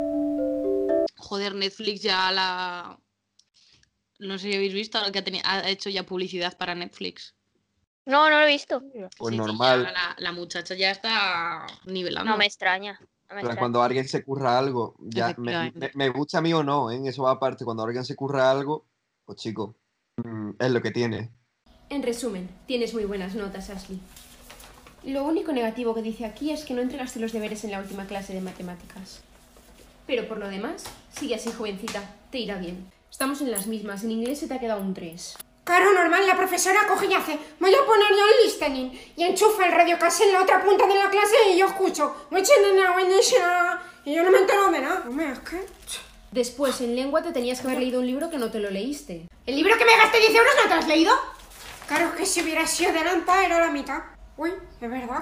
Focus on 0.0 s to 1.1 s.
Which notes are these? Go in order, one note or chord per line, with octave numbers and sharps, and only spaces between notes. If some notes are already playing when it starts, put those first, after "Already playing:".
Already playing: D4 D5 E5
D4
C5
G4
E4 D5 E5